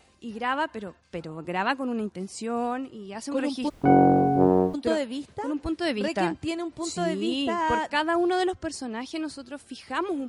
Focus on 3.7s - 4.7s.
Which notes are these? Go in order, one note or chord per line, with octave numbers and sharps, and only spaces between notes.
F#1 C#3 F#5
F#2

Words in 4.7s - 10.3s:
punto de vista. Con un punto de vista. Requiem tiene un punto de vista- Por cada uno de los personajes nosotros fijamos un